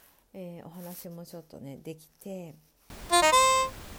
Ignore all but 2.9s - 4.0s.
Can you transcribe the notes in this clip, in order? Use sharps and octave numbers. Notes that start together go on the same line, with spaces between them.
F4
D#4
C5